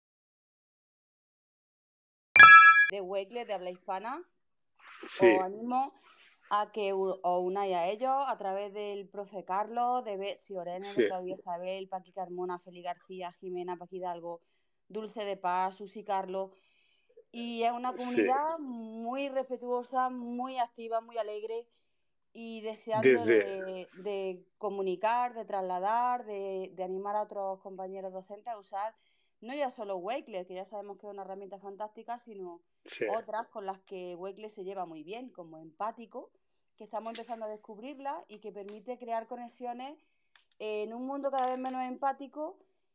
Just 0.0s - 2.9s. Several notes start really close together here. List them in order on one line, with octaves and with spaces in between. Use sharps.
D7 G#6 E6